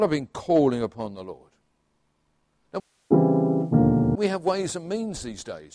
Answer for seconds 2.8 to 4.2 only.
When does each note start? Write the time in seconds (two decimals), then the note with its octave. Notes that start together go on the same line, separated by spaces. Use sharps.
3.10 C#3 E3 G3 C4 E4
3.71 E1 D#2 D3 F3 A#3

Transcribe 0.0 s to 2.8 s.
have been calling upon the Lord? Now,